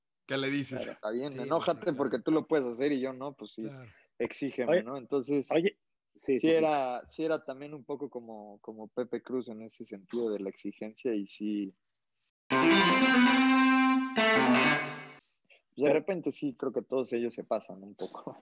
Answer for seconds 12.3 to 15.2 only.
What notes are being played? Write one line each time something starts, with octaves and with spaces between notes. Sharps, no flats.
C3
E3
G3
F3
C4
C4
B3
C4
A3
C3
B2
C3
D3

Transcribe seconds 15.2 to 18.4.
de repente sí, creo que todos ellos se pasan un poco.